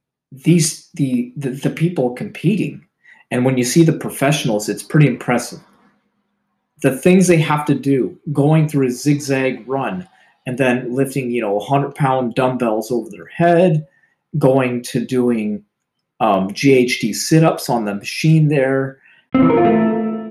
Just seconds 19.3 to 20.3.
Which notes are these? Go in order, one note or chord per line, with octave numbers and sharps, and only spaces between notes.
C4
E3
A#4
F4
A3